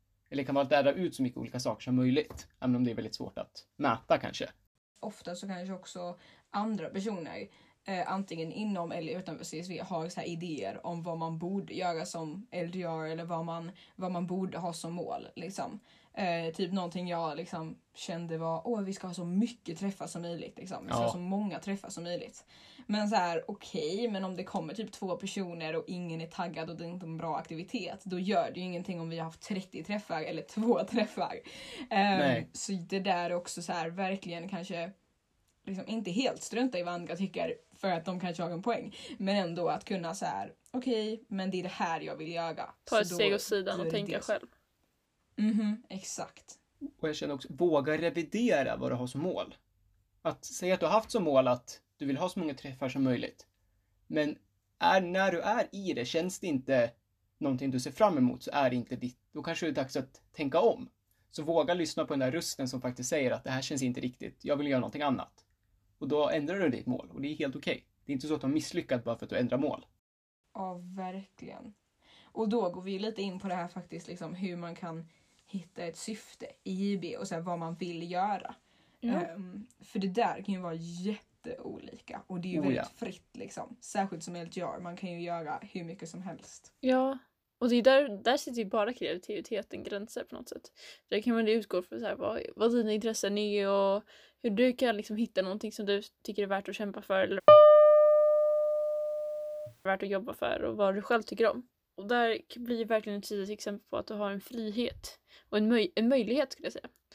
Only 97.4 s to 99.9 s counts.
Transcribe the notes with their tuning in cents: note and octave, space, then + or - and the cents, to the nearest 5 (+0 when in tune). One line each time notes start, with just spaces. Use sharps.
D5 +45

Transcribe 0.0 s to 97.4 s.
Eller kan man lära ut så mycket olika saker som möjligt. Även om det är väldigt svårt att mäta kanske. Ofta så kanske också andra personer eh, antingen inom eller utanför CSV har så här idéer om vad man borde göra som LDR eller vad man, vad man borde ha som mål. Liksom. Eh, typ någonting jag liksom kände var åh vi ska ha så mycket träffar som möjligt. Liksom. Vi ska Ja. ha så många träffar som möjligt. Men så här okej, men om det kommer typ två personer och ingen är taggad och det är inte en bra aktivitet, då gör det ju ingenting om vi har haft 30 träffar eller två träffar. Eh, så det där är också så här verkligen kanske liksom inte helt strunta i vad andra tycker för att de kanske har en poäng. Men ändå att kunna så här, okej, men det är det här jag vill göra. Ta ett steg åt sidan och tänka det. själv. Mhm, exakt. Och jag känner också, våga revidera vad du har som mål. Att säga att du har haft som mål att du vill ha så många träffar som möjligt. Men är, när du är i det, känns det inte någonting du ser fram emot så är det inte ditt. Då kanske det är dags att tänka om. Så våga lyssna på den där rösten som faktiskt säger att det här känns inte riktigt, jag vill göra någonting annat. Och då ändrar du ditt mål och det är helt okej. Det är inte så att du har misslyckats bara för att du ändrar mål. Ja, verkligen. Och då går vi ju lite in på det här faktiskt, liksom hur man kan hitta ett syfte i JB och så här, vad man vill göra. Ja. Ehm, för det där kan ju vara jätteolika och det är ju Oh, väldigt ja. fritt liksom. Särskilt som LGR, man kan ju göra hur mycket som helst. Ja, och det är där, där sitter ju bara kreativiteten gränser på något sätt. Där kan man utgå från så här, vad, vad dina intressen är och hur du kan liksom hitta någonting som du tycker är värt att kämpa för eller